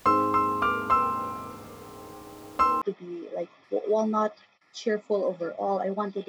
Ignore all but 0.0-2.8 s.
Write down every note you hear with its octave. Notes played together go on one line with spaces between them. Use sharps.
G#2 G#3 C4 C6 E6
C6 E6
D6 F6
C6 E6
C6 E6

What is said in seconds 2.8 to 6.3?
to be like, while not cheerful overall. I wanted